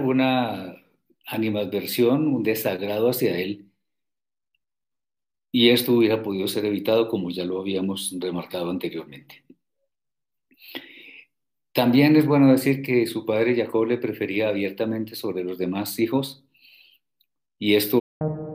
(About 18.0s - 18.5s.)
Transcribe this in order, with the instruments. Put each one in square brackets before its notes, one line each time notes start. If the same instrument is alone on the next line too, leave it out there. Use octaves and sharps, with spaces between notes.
[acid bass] D#3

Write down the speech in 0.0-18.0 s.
una animadversión, un desagrado hacia él, y esto hubiera podido ser evitado como ya lo habíamos remarcado anteriormente. También es bueno decir que su padre Jacob le prefería abiertamente sobre los demás hijos, y esto